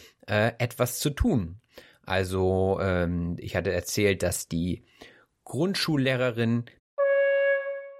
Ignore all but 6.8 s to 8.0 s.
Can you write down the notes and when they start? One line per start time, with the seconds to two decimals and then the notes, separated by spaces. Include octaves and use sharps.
6.99 C#5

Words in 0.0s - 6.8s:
äh, etwas zu tun. Also ähm, ich hatte erzählt, dass die Grundschullehrerin